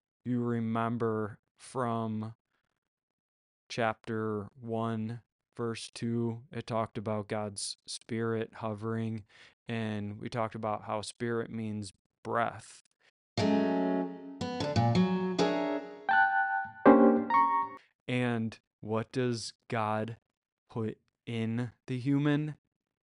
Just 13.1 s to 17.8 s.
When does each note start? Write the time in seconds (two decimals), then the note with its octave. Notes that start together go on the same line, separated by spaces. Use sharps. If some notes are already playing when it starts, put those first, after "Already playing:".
13.37 F#3 G#3 A3 C#4
14.41 B3
14.60 D3 D4
14.76 A#2
14.95 F#3
15.38 D4 G#4 A#4 C#5 E5
16.09 G5 A5 F#6
16.86 A#3 C#4 D4 G4 C5
17.30 A#5 C#6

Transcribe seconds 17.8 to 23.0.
And what does God put in the human?